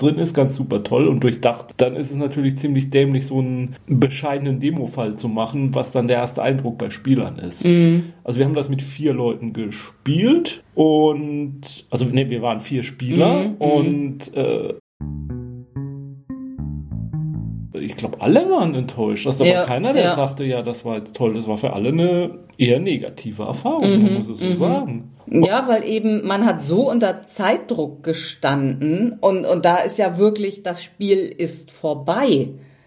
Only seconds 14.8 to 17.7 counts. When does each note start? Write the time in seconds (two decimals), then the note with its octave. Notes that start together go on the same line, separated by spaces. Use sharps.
15.01 D2
15.30 B2
15.76 C#3
16.30 C4
16.59 D2
16.91 A1
17.13 D#3
17.34 A1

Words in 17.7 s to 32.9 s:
ich glaube, alle waren enttäuscht. Das ist aber ja, keiner, der ja. sagte, ja, das war jetzt toll, das war für alle eine eher negative Erfahrung, mhm, muss es so mhm. sagen. Ja, weil eben man hat so unter Zeitdruck gestanden und, und da ist ja wirklich, das Spiel ist vorbei